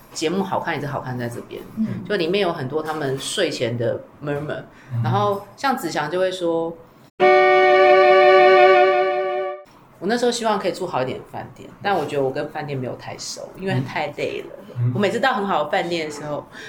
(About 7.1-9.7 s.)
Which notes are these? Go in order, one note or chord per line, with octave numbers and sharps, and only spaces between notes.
F#4 D5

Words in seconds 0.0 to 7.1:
节目好看也是好看在这边，就里面有很多他们睡前的 murmur，然后像子祥就会说。